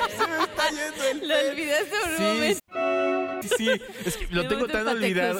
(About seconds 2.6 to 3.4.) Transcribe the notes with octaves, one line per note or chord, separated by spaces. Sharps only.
C#4 F#4 E5